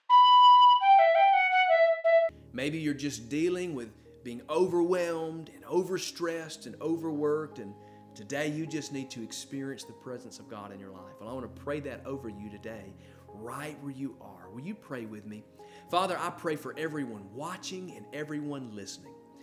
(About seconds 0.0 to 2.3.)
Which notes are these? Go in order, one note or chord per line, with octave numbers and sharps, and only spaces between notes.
B5
G5
E5
G5
F#5
F#5
E5
E5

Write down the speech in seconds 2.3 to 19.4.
Maybe you're just dealing with being overwhelmed and overstressed and overworked. And today, you just need to experience the presence of God in your life. And I want to pray that over you today, right where you are. Will you pray with me? Father, I pray for everyone watching and everyone listening.